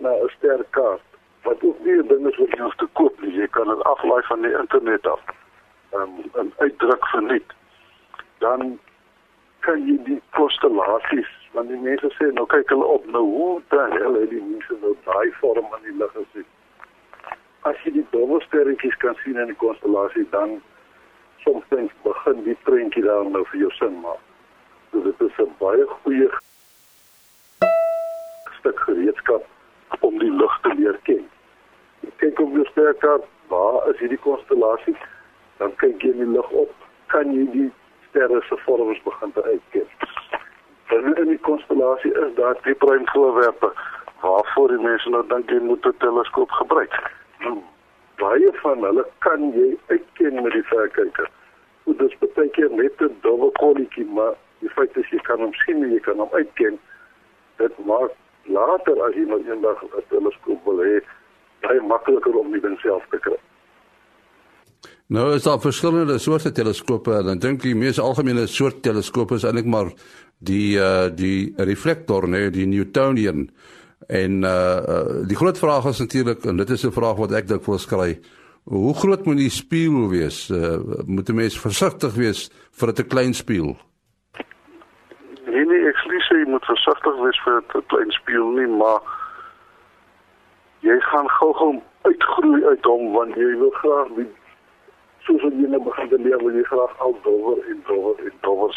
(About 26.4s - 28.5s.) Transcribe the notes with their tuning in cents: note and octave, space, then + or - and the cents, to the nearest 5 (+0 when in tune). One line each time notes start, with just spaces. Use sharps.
E5 +5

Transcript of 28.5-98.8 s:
stuk gereedskap om die lig te leer ken. Jy kyk op jou sterkaart, waar is hierdie konstellasie? Dan kyk jy in die lig op, kan jy die sterre se vorms begin te uitken. Binne in die konstellasie is daar diep ruim voorwerpe waarvoor die mense nou dink jy moet 'n teleskoop gebruik. Nou, baie van hulle kan jy uitken met die verkyker. Dit is baie keer net 'n dubbel kolletjie, maar die feit is jy kan hom sien en jy kan hom uitken. Dit maak later as jy nou eendag 'n teleskoop wil hê, baie makliker om die ding self te kry. Nou is daar verskillende soorte teleskope en dan dink jy mees algemene soort teleskoop is eintlik maar die uh die reflektor, nee, die Newtonian. En uh, die groot vraag is natuurlik en dit is 'n vraag wat ek dikwels kry. Hoe groot moet die spieël wees? Uh, moet 'n mens versigtig wees vir 'n klein spieël? Nee nee, ek sê jy moet versigtig wees vir 'n klein spieël nie, maar jy gaan gou-gou uitgroei uit hom want jy wil graag die soos jy nou begin te leer, wil jy graag al dowwer en dowwer en dowwer